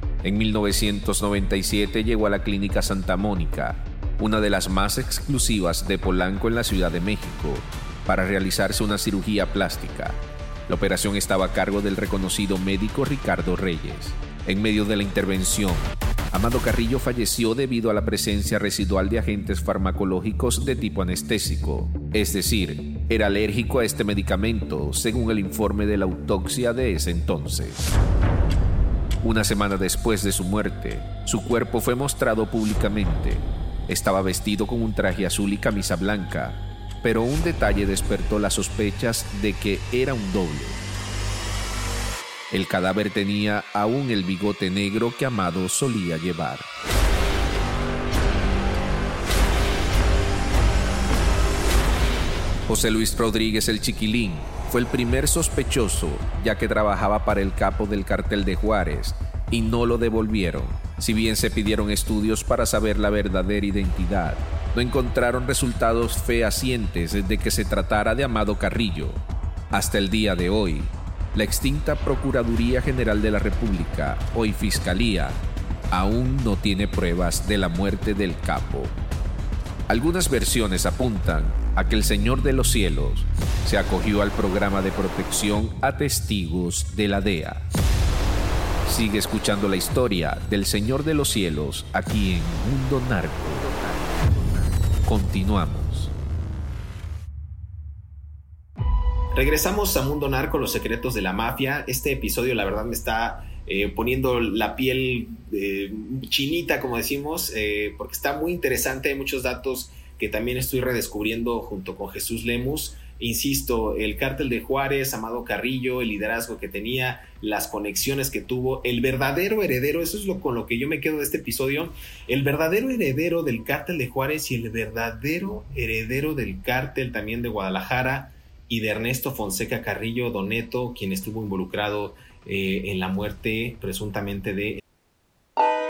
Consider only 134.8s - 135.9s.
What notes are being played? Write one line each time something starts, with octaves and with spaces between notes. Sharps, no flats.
D#4 B4 A5 A#5